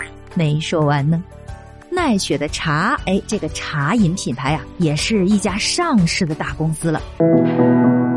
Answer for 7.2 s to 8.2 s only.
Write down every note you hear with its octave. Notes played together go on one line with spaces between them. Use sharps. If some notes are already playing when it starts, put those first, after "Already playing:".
Already playing: E3
B2
B2
B2